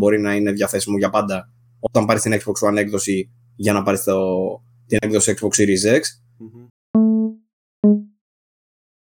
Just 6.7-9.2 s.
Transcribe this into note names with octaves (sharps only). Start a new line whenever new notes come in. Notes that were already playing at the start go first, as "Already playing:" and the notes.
A3
G#3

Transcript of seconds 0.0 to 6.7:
μπορεί να είναι διαθέσιμο για πάντα όταν πάρει την Xbox One έκδοση για να πάρεις την έκδοση Xbox Series X. Mm-hmm.